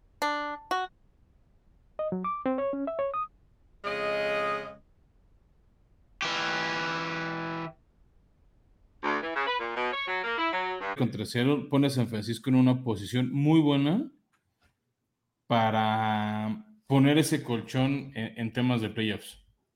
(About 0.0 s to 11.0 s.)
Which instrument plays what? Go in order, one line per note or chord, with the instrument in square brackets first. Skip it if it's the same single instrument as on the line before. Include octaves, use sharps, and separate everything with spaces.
[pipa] D4
F#4
[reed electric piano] D#5
F#3
D6
C4
C#5
C#4
E5
C#5
D#6
[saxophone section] F2 C#3 G#3 D#5
[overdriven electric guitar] E3 G4
[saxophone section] D2
E3
C#3
B4
A#2
B2
C#5
F#3
A#3
E4
F#3
G2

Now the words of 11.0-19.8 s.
contra Seattle pone a San Francisco en una posición muy buena para poner ese colchón en, temas de playoffs.